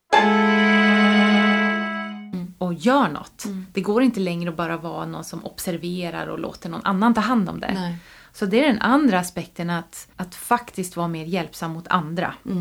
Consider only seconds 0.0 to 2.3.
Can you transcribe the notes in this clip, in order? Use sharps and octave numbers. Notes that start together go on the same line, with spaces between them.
G#3 E4 F4 G#4 A4 F#5 A5